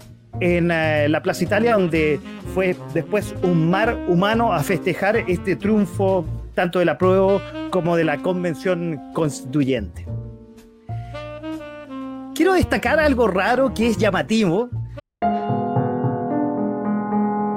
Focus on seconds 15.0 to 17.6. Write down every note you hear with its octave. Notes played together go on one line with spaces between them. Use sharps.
G#3 F5
B2
B2
B2
D4
G#3
G#3
G#3